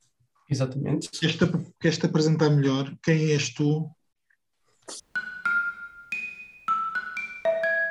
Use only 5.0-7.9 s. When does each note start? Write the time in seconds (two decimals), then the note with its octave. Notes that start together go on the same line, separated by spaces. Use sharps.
5.15 F#6
5.45 F6
6.12 D#7
6.68 E6
6.95 F#6
7.17 D7
7.45 E5
7.63 G#6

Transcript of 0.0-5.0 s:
Exatamente. Queres-te, apresentar melhor? Quem és tu?